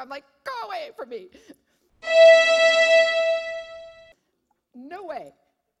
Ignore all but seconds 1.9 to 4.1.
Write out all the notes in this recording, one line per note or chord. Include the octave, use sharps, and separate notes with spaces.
E5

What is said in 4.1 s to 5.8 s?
No way.